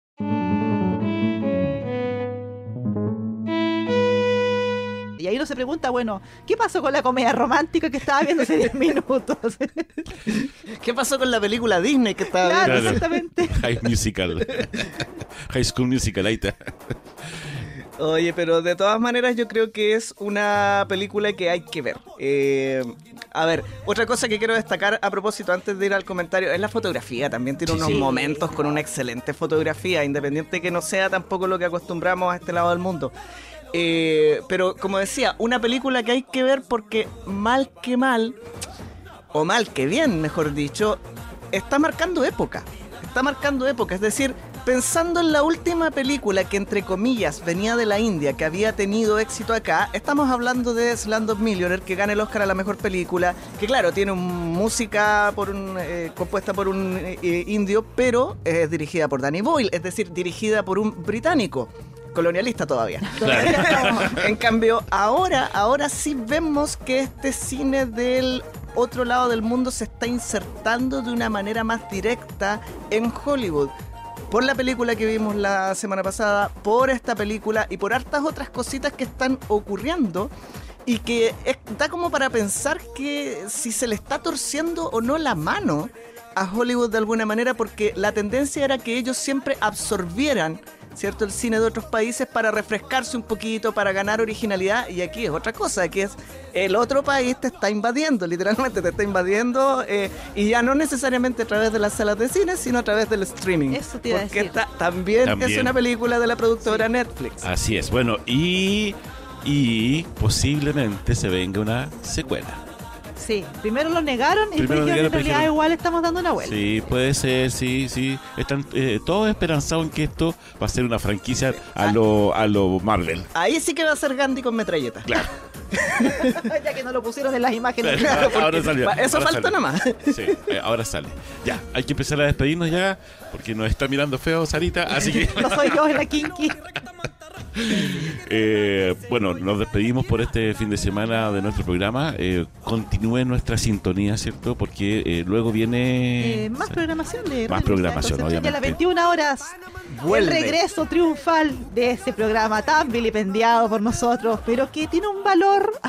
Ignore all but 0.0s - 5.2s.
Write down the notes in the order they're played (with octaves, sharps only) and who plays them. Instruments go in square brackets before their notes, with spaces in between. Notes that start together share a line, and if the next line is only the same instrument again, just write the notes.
[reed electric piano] G#2 G#3 [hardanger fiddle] D4
[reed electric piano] A2 A3
F#2 F#3
G#2 G#3
A2 A3
G#2 G#3
F#2 F#3
A2 A3
[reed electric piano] G#2 G#3 [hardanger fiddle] E4
[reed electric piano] A2 A3
[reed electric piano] G#2 G#3 [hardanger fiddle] C#4
[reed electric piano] F#2 F#3
D2 D3
A2
[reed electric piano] A2 [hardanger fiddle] B3
[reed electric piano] G#2
A2
B2
G#2 G#3
G#2 G#3
A2 A3
[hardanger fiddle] E4
[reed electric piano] G#2 G#3 [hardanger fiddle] B4